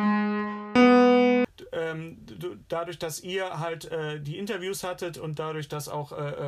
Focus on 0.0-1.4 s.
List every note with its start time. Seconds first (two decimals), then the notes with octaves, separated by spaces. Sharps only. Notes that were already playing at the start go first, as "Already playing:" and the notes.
Already playing: G#3
0.75 B3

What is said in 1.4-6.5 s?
Ähm, du, dadurch, dass ihr halt äh, die Interviews hattet und dadurch, dass auch äh,